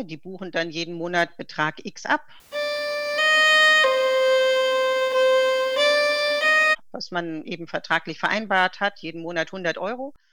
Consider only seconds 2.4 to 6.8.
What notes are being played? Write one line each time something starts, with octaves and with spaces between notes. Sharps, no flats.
D5
D#5
C5
C5
D5
D#5